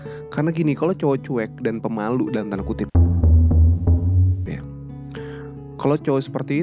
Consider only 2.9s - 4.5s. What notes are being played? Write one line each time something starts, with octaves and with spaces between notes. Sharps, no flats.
F2
E2
E2
F2
F2
F#2